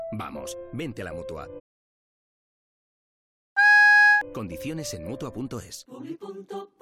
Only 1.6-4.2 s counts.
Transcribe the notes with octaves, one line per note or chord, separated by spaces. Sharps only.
G#5